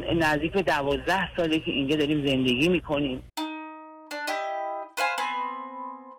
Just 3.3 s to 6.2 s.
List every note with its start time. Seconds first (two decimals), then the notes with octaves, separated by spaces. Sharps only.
3.37 D#4
4.11 D4
4.27 E4 G4 D#5
4.97 B4 C5 F5 G#5
5.18 B3 C4 G#5 B5